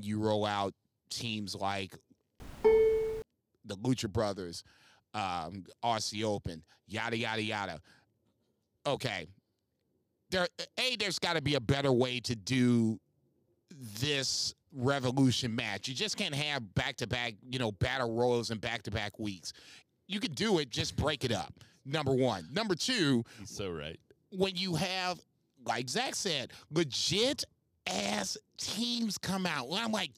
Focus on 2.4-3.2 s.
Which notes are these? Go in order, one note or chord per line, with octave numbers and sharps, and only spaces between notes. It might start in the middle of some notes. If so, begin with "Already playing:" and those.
A4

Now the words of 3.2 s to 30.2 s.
the Lucha Brothers, um, Aussie Open, yada yada yada. Okay, there. A, there's got to be a better way to do this Revolution match. You just can't have back to back, you know, battle royals and back to back weeks. You could do it, just break it up. Number one. Number two, He's so right. when you have, like Zach said, legit ass teams come out. Well, I'm like,